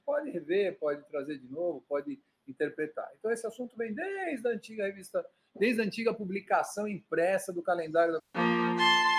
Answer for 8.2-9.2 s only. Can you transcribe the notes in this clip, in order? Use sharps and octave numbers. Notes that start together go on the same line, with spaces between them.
F3 A#3
A5 C6